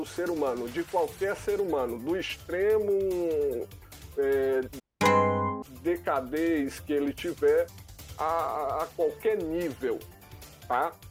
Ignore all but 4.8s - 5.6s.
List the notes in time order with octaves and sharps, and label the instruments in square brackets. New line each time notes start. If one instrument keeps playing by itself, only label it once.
[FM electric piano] G2 B4 C6 [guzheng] G#3 C4